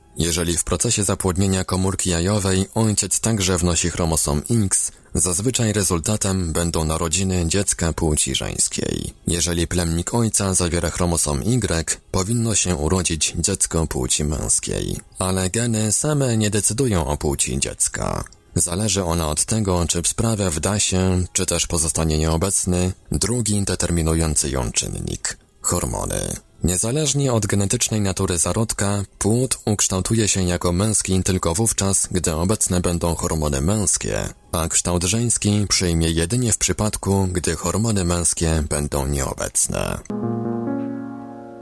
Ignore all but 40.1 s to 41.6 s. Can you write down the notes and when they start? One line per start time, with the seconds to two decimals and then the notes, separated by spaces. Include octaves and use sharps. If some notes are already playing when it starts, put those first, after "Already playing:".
Already playing: A#2 G#3 B3
40.23 A#2
40.45 A#2
40.67 C#4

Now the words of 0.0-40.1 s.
Jeżeli w procesie zapłodnienia komórki jajowej ojciec także wnosi chromosom X, zazwyczaj rezultatem będą narodziny dziecka płci żeńskiej. Jeżeli plemnik ojca zawiera chromosom Y, powinno się urodzić dziecko płci męskiej. Ale geny same nie decydują o płci dziecka. Zależy ona od tego, czy sprawę wda się, czy też pozostanie nieobecny, drugi determinujący ją czynnik– hormony. Niezależnie od genetycznej natury zarodka, płód ukształtuje się jako męski tylko wówczas, gdy obecne będą hormony męskie, a kształt żeński przyjmie jedynie w przypadku, gdy hormony męskie będą nieobecne.